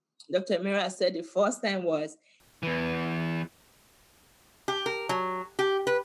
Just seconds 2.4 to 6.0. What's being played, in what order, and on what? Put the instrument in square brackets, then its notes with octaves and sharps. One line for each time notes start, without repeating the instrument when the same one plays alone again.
[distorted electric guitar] E2 E3
[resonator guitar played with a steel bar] G4
A#4
F#3
G4
B4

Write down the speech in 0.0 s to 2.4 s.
Dr. Mira said the first time was